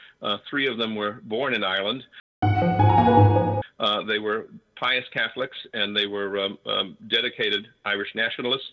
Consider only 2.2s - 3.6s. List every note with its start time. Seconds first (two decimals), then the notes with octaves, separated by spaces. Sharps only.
2.42 G#2 F#5
2.62 F3
2.79 G#2 G#5
2.89 A#5
2.98 A#3 G#5
3.07 B4
3.17 G#2
3.36 F3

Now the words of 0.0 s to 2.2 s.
Uh, three of them were born in Ireland.